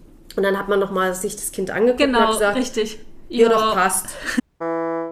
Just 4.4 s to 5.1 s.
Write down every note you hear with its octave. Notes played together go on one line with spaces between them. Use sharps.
E3